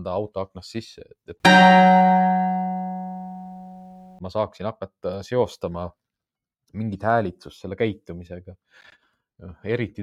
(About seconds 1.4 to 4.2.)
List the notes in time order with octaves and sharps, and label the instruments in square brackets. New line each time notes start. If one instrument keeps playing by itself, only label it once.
[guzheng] F#3 G5 A#5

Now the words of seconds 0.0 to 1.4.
ta auto aknast sisse, et